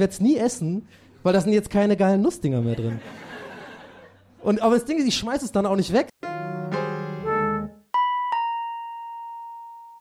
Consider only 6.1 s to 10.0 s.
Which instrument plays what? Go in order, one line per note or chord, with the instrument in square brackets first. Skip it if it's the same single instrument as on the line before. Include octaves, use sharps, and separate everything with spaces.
[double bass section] D#3 F#3 [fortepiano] F4
[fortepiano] G3 G#4 C5
[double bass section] D#2 D3 G#3 [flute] A4
[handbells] B5
A#5